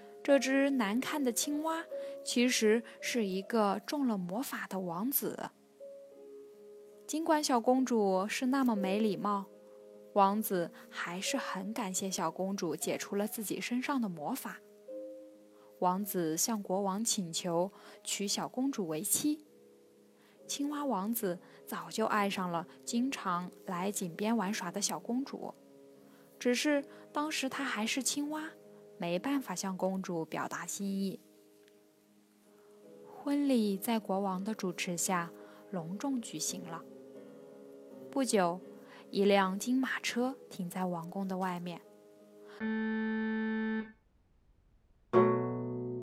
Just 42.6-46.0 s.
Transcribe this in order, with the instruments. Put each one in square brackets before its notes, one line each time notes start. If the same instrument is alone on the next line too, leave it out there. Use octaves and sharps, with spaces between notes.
[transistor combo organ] A3
[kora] B2 F#3 A3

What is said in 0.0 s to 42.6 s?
这只难看的青蛙，其实是一个中了魔法的王子。尽管小公主是那么没礼貌，王子还是很感谢小公主解除了自己身上的魔法。王子向国王请求娶小公主为妻。青蛙王子早就爱上了经常来井边玩耍的小公主，只是当时他还是青蛙，没办法向公主表达心意。婚礼在国王的主持下隆重举行了。不久，一辆金马车停在王宫的外面，